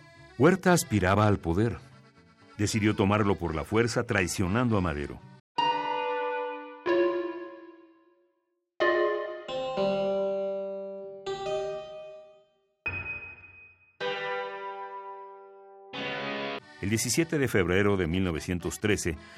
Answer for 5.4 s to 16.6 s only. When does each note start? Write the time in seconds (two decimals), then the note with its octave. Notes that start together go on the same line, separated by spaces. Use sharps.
5.58 D4 B4 A#5
6.86 E4 F4 C#5
8.80 F4 G#4 D5 D#5
9.49 C4
9.77 G3
11.27 G4
11.46 D#5
12.86 D#7
14.00 G3 G4 B4
15.94 G#3 B3 C#4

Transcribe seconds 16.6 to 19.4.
El 17 de febrero de 1913,